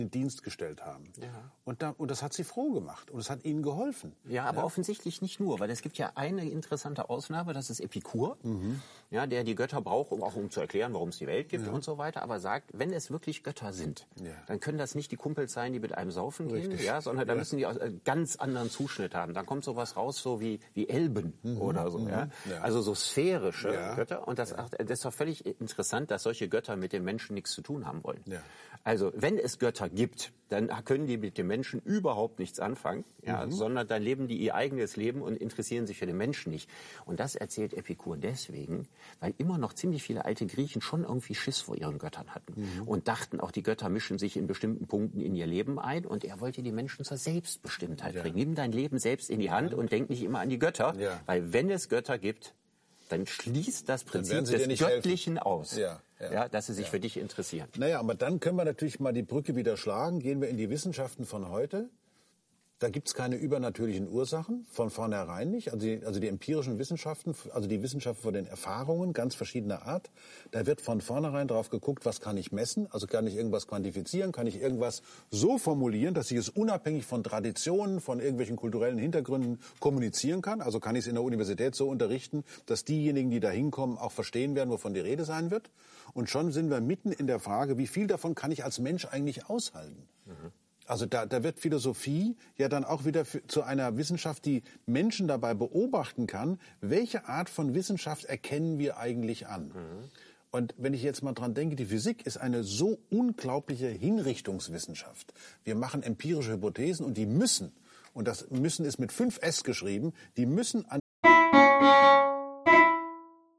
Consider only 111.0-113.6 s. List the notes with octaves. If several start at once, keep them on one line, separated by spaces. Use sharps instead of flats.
E4
C#4
C#4
E4